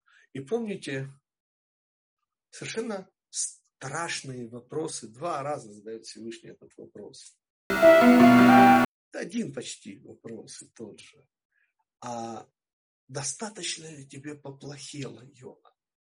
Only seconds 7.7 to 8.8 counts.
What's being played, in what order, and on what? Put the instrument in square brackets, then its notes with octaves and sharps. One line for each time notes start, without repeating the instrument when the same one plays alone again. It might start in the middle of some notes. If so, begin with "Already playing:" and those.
Already playing: [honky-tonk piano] C2
[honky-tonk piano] E4 [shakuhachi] E5
[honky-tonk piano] B3 [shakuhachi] F5
[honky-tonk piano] B2 [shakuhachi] F5
[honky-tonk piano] C2
[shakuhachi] G5
[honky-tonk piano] C2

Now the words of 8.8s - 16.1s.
один почти вопрос и тот же. А достаточно ли тебе поплохело, Йона?